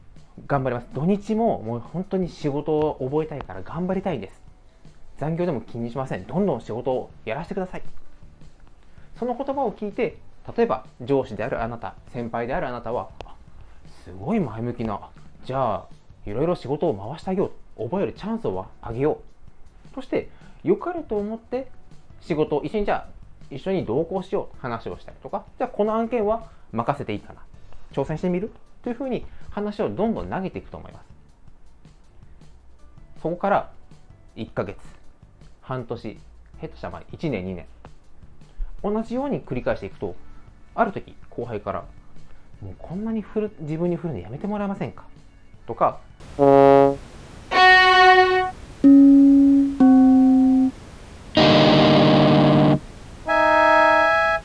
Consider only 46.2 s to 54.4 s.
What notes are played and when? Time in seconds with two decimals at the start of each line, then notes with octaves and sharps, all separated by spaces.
46.39 C#3
47.54 F#4
48.84 C#4
49.80 C4
51.37 D3 G3 A#3 D#4
53.28 D#4 E5 G#5